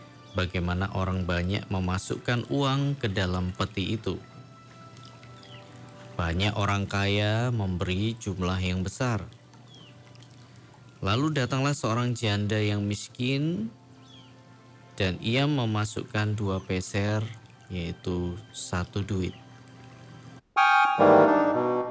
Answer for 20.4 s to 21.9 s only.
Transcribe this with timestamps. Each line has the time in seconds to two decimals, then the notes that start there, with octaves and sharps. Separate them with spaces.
20.57 G5 G#5 C#6 D#6 F6
20.99 G#2 D#3 E3 G3 A#3
21.26 D4 D#4
21.54 B2